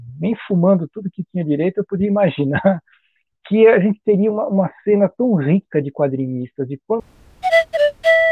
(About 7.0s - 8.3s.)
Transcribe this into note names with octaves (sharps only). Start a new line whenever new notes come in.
F#5
E5
E5
D5
E5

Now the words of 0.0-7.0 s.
nem fumando tudo que tinha direito, eu podia imaginar que a gente teria uma, uma cena tão rica de quadrinistas, de,